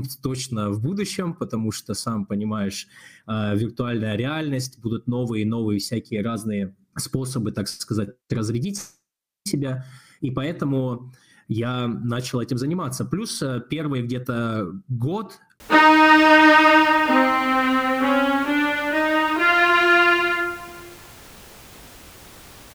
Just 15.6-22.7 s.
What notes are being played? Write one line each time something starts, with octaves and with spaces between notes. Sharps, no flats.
D#4
C4
C#4
D4
D#4
F4